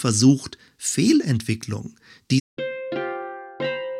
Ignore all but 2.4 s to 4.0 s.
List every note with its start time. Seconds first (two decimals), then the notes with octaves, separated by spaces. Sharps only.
2.58 C5
2.92 F4 G4
3.60 C5 A#5 B5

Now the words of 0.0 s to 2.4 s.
versucht, Fehlentwicklung, die